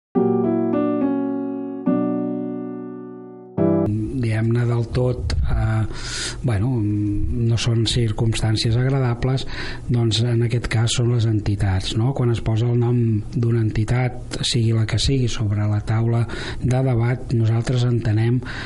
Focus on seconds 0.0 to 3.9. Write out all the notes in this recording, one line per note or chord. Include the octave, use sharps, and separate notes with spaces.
A#2 F#3 G4
E4
D4
C#4
B2 F#3 D4
G2 E3 G3 E4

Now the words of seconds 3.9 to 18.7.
diguem-ne del tot eh, bueno, no són circumstàncies agradables doncs en aquest cas són les entitats no? quan es posa el nom d'una entitat sigui la que sigui sobre la taula de debat nosaltres entenem